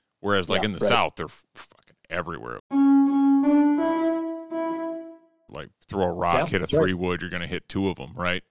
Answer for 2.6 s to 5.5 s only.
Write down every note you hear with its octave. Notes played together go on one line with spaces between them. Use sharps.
C#4
C#4
D4
E4
E4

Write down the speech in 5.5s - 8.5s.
Like throw a rock, yeah, hit a three right. wood, you're going to hit two of them, right?